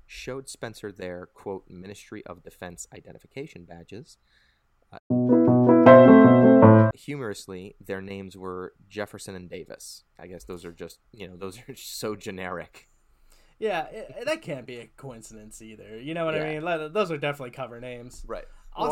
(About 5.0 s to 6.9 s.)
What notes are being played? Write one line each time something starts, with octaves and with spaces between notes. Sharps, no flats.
B2
B3 E4
B2
B3 E4
B2 C5 E5
A3 C4
B2
A3 C4
A2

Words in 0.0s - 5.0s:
showed Spencer their quote Ministry of Defense identification badges. Uh,